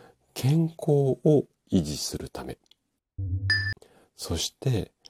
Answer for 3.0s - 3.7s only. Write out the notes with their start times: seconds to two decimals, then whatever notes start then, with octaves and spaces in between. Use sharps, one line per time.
3.18 G2
3.26 F2
3.34 G2
3.50 A6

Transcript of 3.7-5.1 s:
そして